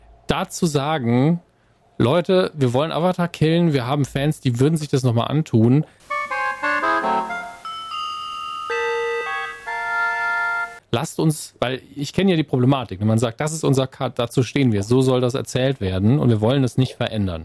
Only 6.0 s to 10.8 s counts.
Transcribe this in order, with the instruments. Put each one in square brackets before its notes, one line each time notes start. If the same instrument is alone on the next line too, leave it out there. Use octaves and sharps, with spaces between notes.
[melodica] D5 C#6
C5 C#5 G#5 C6
D4 C#5 A5 C6
E4 G#4 C5
F#3 A3 C4
F5
[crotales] E6
D#6 F7
[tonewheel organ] A#4 A5 [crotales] G6 B6 E7
[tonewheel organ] G5 C#6 G#6
[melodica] A#4 F5 A5